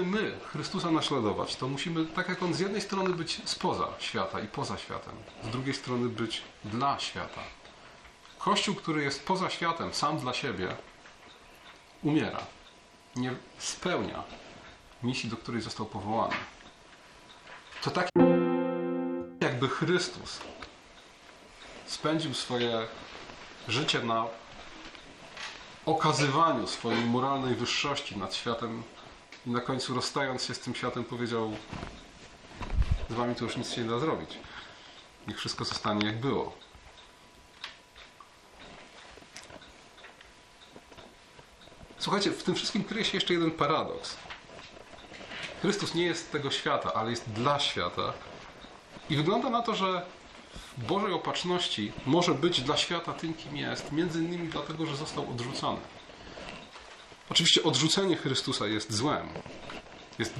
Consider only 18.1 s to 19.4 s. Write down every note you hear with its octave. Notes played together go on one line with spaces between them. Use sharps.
F3 B3 C4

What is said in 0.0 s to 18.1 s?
my Chrystusa naśladować, to musimy, tak jak On z jednej strony być spoza świata i poza światem, z drugiej strony być dla świata. Kościół, który jest poza światem, sam dla siebie, umiera. Nie spełnia misji, do której został powołany. To tak